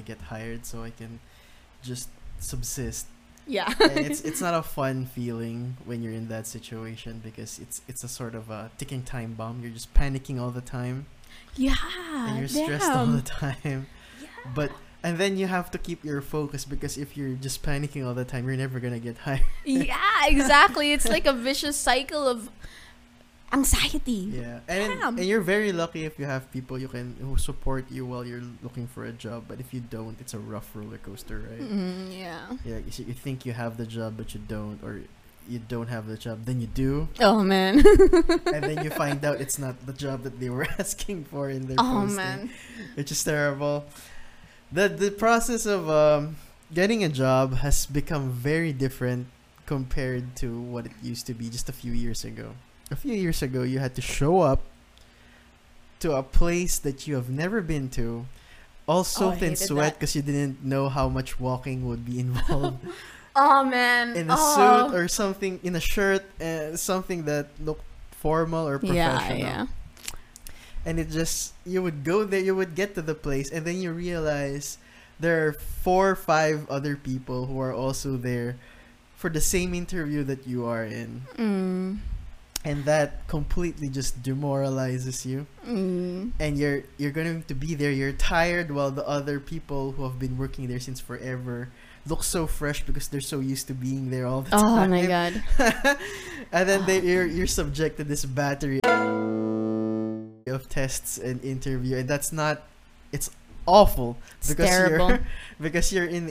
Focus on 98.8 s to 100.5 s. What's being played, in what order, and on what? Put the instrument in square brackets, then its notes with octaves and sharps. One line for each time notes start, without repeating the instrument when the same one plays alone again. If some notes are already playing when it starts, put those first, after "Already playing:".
[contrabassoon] A2 [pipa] B3 F5